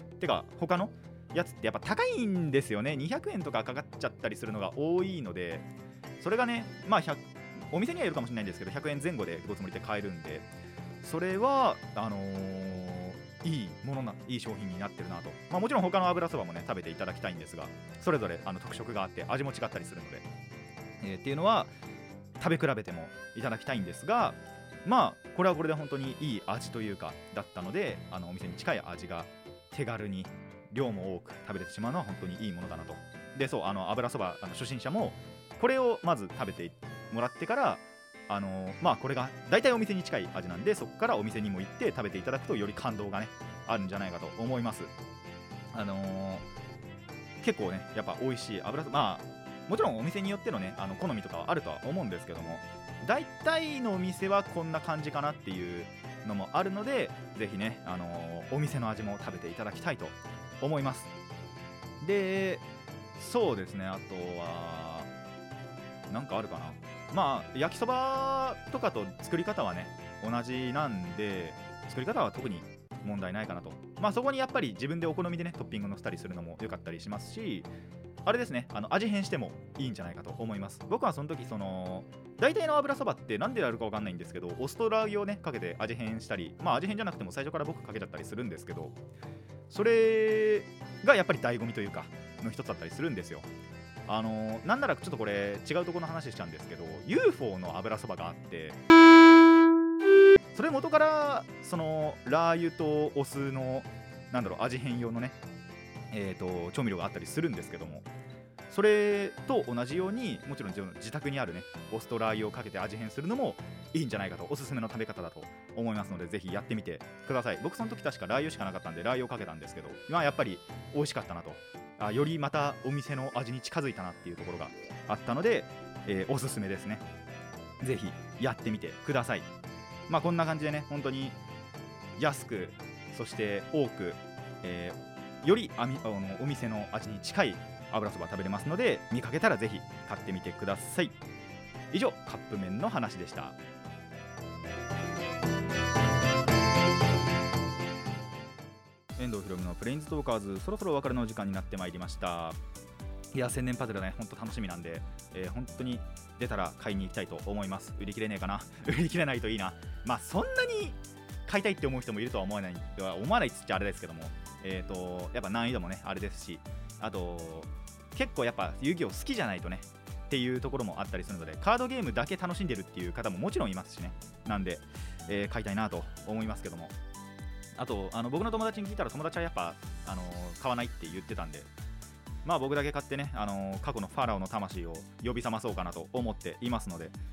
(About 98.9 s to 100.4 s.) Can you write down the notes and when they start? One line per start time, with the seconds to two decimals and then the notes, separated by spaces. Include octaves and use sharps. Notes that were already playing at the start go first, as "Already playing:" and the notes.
Already playing: E4
100.03 G4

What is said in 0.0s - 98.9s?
てか他のやつってやっぱ高いんですよね。200円とかかかっちゃったりするのが多いので それがねまあ お店にはいるかもしれないんですけど100円前後でごつ盛りって買えるんで それはあのーいいものないい商品になってるなと、まあ、もちろん他の油そばもね食べていただきたいんですがそれぞれあの特色があって味も違ったりするので、えーっていうのは食べ比べてもいただきたいんですがまあこれはこれで本当にいい味というかだったのであのお店に近い味が手軽に量も多く食べれてしまうのは本当にいいものだなと。でそうあの油そばあの初心者もこれをまず食べてもらってからあのまあこれが大体お店に近い味なんでそこからお店にも行って食べていただくとより感動がねあるんじゃないかと思います。あのー結構ねやっぱ美味しい油まあもちろんお店によってのねあの好みとかはあるとは思うんですけども大体のお店はこんな感じかなっていうのもあるのでぜひね、あのーお店の味も食べていただきたいと思います。でそうですねあとはなんかあるかな。まあ焼きそばとかと作り方はね同じなんで作り方は特に問題ないかなと。まあそこにやっぱり自分でお好みでねトッピングのしたりするのも良かったりしますしあれですねあの味変してもいいんじゃないかと思います。僕はその時その大体の油そばって何でやるか分かんないんですけどオストラーギをねかけて味変したりまあ味変じゃなくても最初から僕かけちゃったりするんですけどそれがやっぱり醍醐味というかの一つだったりするんですよ。あのなんならちょっとこれ違うところの話しちゃうんですけど UFO の油そばがあって